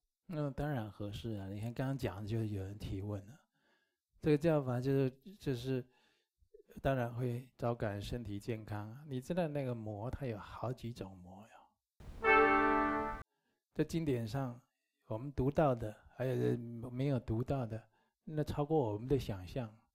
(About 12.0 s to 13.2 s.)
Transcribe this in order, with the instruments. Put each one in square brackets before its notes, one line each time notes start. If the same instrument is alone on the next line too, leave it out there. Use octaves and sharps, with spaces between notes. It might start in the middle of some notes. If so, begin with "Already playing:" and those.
[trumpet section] A3 D4 G4 A4